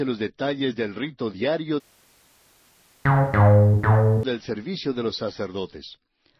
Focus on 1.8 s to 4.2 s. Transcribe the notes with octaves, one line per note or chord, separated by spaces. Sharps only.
C#3
G#2
A2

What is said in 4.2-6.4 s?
del servicio de los sacerdotes.